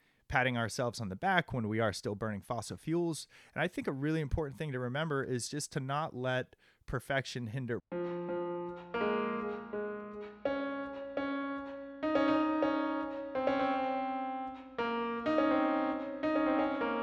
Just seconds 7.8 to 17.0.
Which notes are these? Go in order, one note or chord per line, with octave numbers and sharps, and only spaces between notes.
F3
F3
A#3
G#3
G#3
C#4
C#4
D#4
C#4
D#4
C#4
C4
C#4
C4
A#3
D#4
C#4
C4
D#4
C#4
C4
C#4
A#3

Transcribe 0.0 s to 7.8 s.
patting ourselves on the back when we are still burning fossil fuels. And I think a really important thing to remember is just to not let perfection hinder